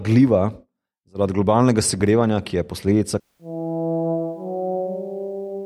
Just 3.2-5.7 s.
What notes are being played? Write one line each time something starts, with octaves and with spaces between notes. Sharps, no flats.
E3
F#3
G3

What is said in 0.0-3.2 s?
gliva. Zaradi globalnega segrevanja, ki je posledica